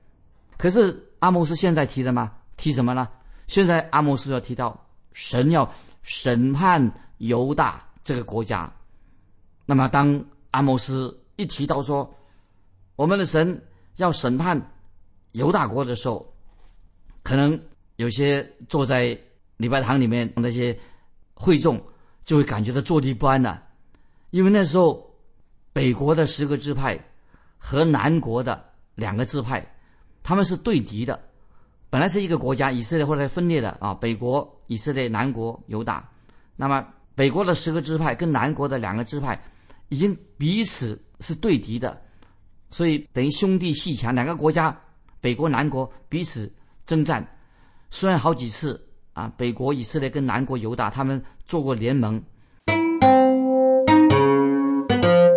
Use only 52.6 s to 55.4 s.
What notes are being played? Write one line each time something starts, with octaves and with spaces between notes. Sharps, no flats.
E4
C4
D#4
C#3
B3
F3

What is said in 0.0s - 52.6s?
可是阿摩斯现在提的吗？提什么呢？现在阿摩斯要提到神要审判犹大这个国家。那么当阿摩斯一提到说我们的神要审判犹大国的时候，可能有些坐在礼拜堂里面那些会众就会感觉到坐立不安了，因为那时候北国的十个支派。和南国的两个支派，他们是对敌的。本来是一个国家，以色列后来分裂了啊，北国以色列，南国犹大。那么北国的十个支派跟南国的两个支派，已经彼此是对敌的，所以等于兄弟阋墙，两个国家，北国南国彼此征战。虽然好几次啊，北国以色列跟南国犹大他们做过联盟，